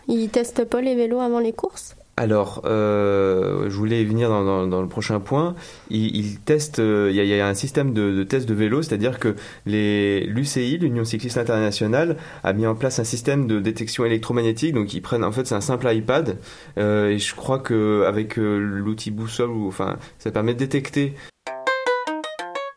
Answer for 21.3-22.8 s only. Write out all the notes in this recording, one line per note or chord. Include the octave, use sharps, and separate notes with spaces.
C3
C5
B4
D#4
D#5
F3
C#5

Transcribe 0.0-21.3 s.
Ils testent pas les vélos avant les courses? Alors, euh, je voulais venir dans, dans, dans le prochain point. Ils, ils testent, euh, il y, a- il y a un système de, de test de vélo, c'est-à-dire que l'UCI, l'Union cycliste internationale, a mis en place un système de détection électromagnétique. Donc, ils prennent, en fait, c'est un simple iPad, euh, et je crois que avec euh, l'outil boussole, ou enfin, ça permet de détecter